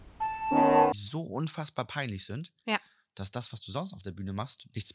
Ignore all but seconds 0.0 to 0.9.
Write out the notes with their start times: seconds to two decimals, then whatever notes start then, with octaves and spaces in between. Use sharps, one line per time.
0.20 A5
0.52 D#3 B3 C#4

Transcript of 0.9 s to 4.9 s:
so unfassbar peinlich sind, Ja. Dass das, was du sonst auf der Bühne machst, nichts